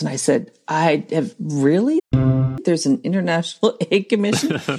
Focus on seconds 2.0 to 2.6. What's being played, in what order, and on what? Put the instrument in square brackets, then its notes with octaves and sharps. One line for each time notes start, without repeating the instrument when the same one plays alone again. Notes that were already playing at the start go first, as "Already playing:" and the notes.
[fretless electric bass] C3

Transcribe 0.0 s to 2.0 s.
And I said, I have really?